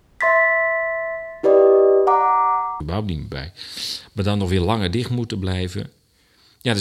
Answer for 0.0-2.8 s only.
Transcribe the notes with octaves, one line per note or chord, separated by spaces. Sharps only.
E5 C6 A6 B6
E4 G4 B4 D5 D#5
F#5 A#5 D6